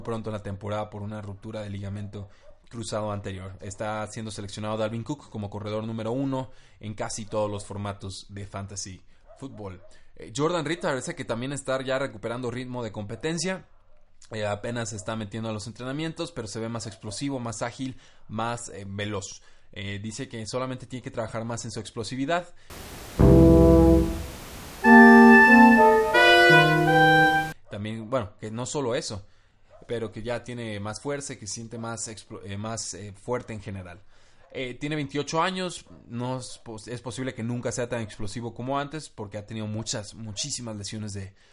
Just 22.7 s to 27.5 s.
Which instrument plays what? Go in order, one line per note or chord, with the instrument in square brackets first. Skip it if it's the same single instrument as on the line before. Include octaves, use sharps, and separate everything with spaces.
[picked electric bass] F1 C2 [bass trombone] E3
[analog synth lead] A#3 [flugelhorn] G4 [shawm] A5
[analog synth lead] A#3 [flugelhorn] C4
[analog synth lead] A4 [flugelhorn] D#5
[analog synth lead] F4 [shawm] B4 [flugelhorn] D5
[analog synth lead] D#3 [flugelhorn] F4
[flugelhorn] B4 [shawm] G5